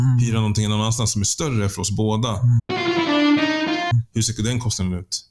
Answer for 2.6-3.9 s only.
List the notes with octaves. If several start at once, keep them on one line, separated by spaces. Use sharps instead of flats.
F#4
F4
F4
E4
D4
D#4
F4